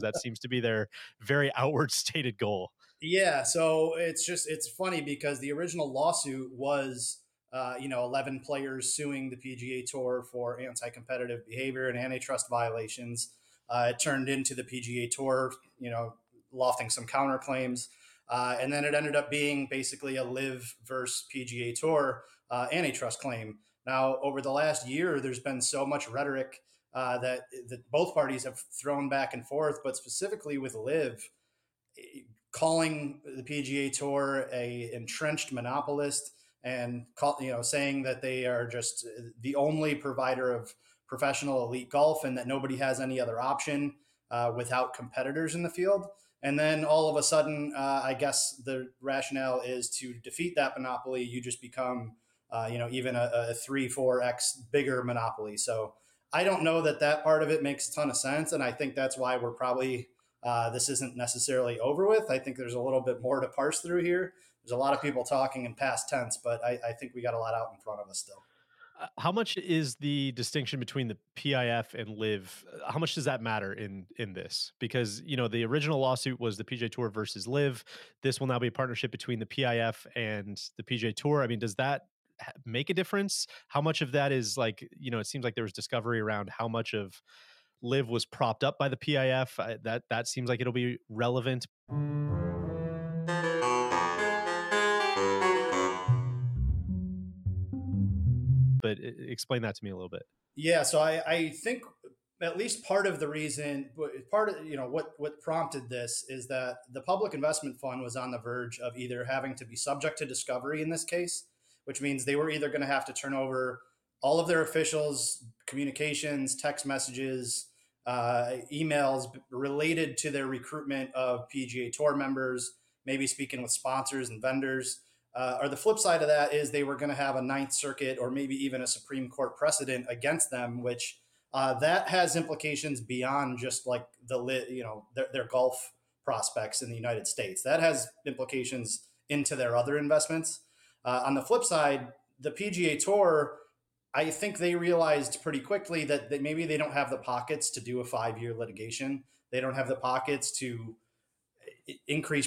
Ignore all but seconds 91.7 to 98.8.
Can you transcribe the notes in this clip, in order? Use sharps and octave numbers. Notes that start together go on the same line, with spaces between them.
D3
F2
E3
F3
E3
B2
F2
G#3
F3
G#3
G4
G2
F#3
E3
F#2
B2
C2
F2
F#3
F#2
C4
G2
E2
B2
C3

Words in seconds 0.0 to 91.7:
that seems to be their very outward stated goal. Yeah, so it's just it's funny because the original lawsuit was uh, you know, 11 players suing the PGA Tour for anti-competitive behavior and antitrust violations. Uh, it turned into the PGA Tour, you know, lofting some counterclaims. Uh, and then it ended up being basically a LIV versus PGA Tour uh, antitrust claim. Now, over the last year, there's been so much rhetoric uh, that, that both parties have thrown back and forth, but specifically with LIV, calling the PGA Tour a entrenched monopolist, and call, you know saying that they are just the only provider of professional elite golf and that nobody has any other option uh, without competitors in the field. And then all of a sudden, uh, I guess the rationale is to defeat that monopoly, you just become, uh, you know, even a, a three, four x bigger monopoly. So I don't know that that part of it makes a ton of sense, and I think that's why we're probably uh, this isn't necessarily over with. I think there's a little bit more to parse through here. There's a lot of people talking in past tense, but I, I think we got a lot out in front of us still. Uh, how much is the distinction between the PIF and LIV? How much does that matter in in this? Because you know the original lawsuit was the PGA Tour versus LIV. This will now be a partnership between the PIF and the PGA Tour. I mean, does that make a difference? How much of that is like you know? It seems like there was discovery around how much of LIV was propped up by the PIF. I, that that seems like it'll be relevant,